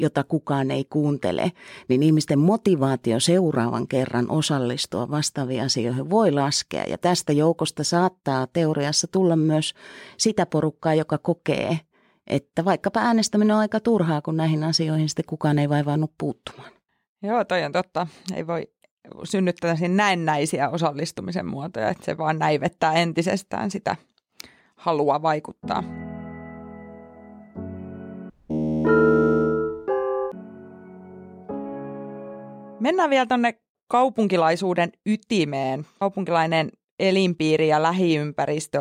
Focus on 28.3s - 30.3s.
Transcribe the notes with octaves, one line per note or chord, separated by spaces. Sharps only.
D#2
E4 A4 F6
G4 C5 G#5